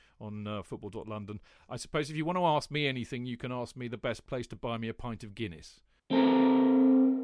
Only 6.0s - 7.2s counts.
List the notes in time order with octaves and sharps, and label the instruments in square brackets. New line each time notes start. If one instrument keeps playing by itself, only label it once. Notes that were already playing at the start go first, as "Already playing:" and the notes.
[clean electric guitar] C4 A4 A#4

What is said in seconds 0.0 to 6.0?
on uh, football.london. I suppose if you want to ask me anything, you can ask me the best place to buy me a pint of Guinness.